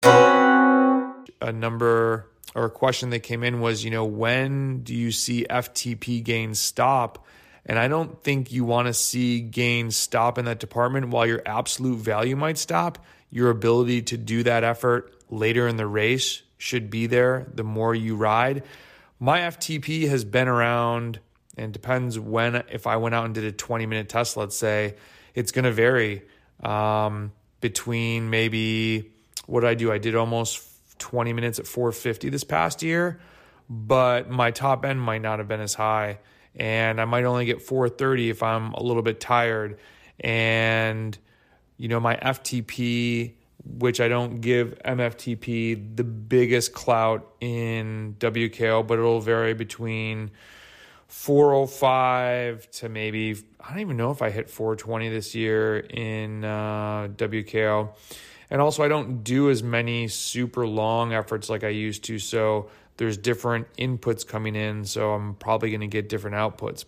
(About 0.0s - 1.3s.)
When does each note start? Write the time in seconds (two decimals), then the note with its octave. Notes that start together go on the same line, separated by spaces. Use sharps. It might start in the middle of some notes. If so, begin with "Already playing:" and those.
0.03 C4 C#4 F#4 B4